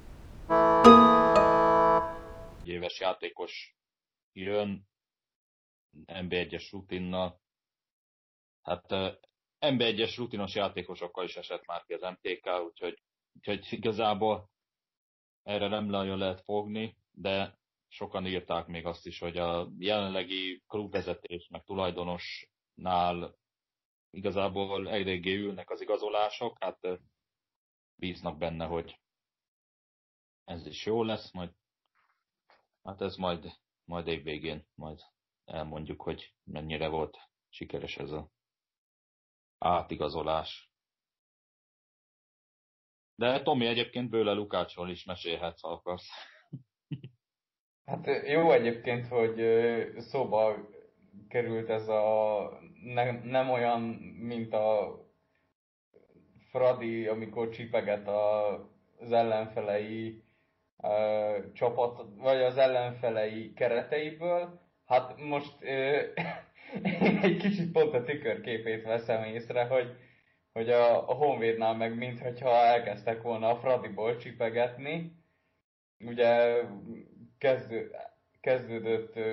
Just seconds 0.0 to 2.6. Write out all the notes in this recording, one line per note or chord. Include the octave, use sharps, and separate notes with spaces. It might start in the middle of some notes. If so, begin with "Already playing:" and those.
E3 A3 E4
A#3 G#4 D#6
D#5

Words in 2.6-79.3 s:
éves játékos jön MB1-es rutinnal. Hát MB1-es rutinos játékosokkal is esett már ki az MTK, úgyhogy, úgyhogy igazából erre nem nagyon lehet fogni, de sokan írták még azt is, hogy a jelenlegi klubvezetés meg tulajdonosnál igazából eléggé ülnek az igazolások, hát bíznak benne, hogy ez is jó lesz, majd hát ez majd, majd év végén majd elmondjuk, hogy mennyire volt sikeres ez a átigazolás. De Tomi egyébként Bőle Lukácsról is mesélhetsz, ha akarsz. Hát jó egyébként, hogy szóba került ez a nem, nem olyan, mint a Fradi, amikor csipeget a, az ellenfelei uh, csapat, vagy az ellenfelei kereteiből. Hát most uh, egy kicsit pont a tükörképét veszem észre, hogy hogy a, a Honvédnál meg mintha elkezdtek volna a Fradiból csipegetni. Ugye kezdő, kezdődött